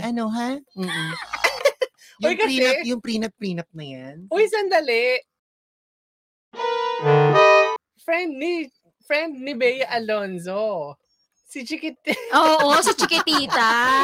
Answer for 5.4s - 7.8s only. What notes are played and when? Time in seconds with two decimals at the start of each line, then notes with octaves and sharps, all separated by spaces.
6.56 A#4 B4
7.02 D3 D#3
7.34 G4 A4 D#5 B5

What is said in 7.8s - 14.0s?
Friend ni, friend ni Bea Alonzo. Si Chiquitita. Oo, si Chiquitita.